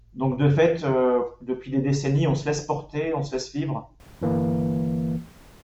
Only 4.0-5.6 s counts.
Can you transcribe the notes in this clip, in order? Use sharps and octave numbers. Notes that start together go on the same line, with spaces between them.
G1 E3 A#3